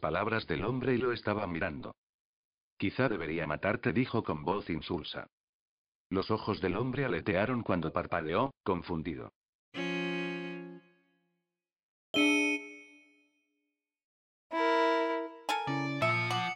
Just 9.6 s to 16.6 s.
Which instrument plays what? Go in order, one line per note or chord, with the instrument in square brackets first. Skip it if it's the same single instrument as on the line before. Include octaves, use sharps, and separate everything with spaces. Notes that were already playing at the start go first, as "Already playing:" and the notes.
[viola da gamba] F3 C#4
[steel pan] D4 G#4 E5 [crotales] C#7 D#7 G7
[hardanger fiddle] E4 A#4
[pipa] A4 A#4 G#5
[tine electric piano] C#3 C#4 E4 [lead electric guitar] D5
[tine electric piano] A#2 [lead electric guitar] F3 [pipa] E5 [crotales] D#6 C#7
[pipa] F#5 [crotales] D6 F#7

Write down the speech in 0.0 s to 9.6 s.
palabras del hombre y lo estaba mirando. Quizá debería matarte, dijo con voz insulsa. Los ojos del hombre aletearon cuando parpadeó, confundido.